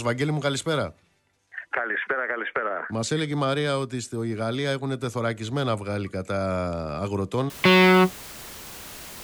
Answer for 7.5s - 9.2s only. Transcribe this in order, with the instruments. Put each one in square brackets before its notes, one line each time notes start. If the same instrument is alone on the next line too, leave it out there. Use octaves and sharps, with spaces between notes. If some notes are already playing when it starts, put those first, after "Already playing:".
[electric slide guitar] F#3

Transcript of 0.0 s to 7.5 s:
Βαγγέλη μου καλησπέρα. Καλησπέρα, καλησπέρα. Μας έλεγε η Μαρία ότι στη Γαλλία έχουν τεθωρακισμένα αυγάλη κατά αγροτών.